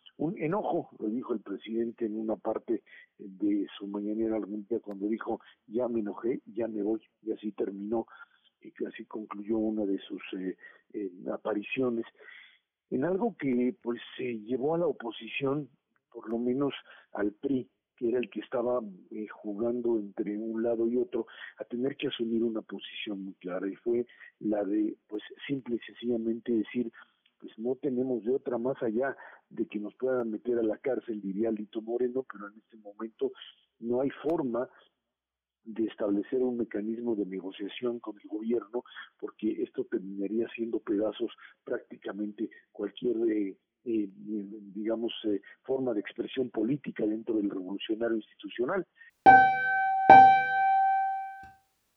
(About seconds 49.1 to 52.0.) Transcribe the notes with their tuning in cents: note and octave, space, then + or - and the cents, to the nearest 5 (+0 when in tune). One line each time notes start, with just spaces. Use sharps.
G5 -30
G5 -20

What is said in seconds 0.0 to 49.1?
un enojo, lo dijo el presidente en una parte de su mañanera algún día cuando dijo ya me enojé, ya me voy, y así terminó, y así concluyó una de sus eh, eh, apariciones, en algo que pues se llevó a la oposición, por lo menos al PRI, que era el que estaba eh, jugando entre un lado y otro, a tener que asumir una posición muy clara, y fue la de, pues, simple y sencillamente decir, pues no tenemos de otra más allá de que nos puedan meter a la cárcel, diría Lito Moreno, pero en este momento no hay forma de establecer un mecanismo de negociación con el gobierno, porque esto terminaría siendo pedazos prácticamente cualquier, eh, eh, digamos, eh, forma de expresión política dentro del revolucionario institucional.